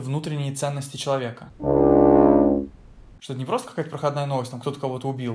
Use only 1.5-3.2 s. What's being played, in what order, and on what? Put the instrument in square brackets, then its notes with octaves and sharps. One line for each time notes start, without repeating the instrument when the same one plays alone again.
[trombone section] C#2 D4